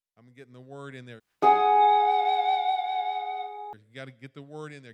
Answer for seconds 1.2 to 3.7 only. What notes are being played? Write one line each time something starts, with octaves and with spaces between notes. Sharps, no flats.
G#4 F#5 G#5